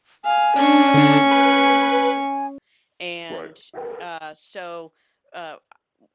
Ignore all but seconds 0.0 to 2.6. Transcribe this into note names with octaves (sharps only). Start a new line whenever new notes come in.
F5 G#5
C#4 D4 C#6
D3 D4
B4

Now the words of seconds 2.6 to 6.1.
And right. uh, so, uh,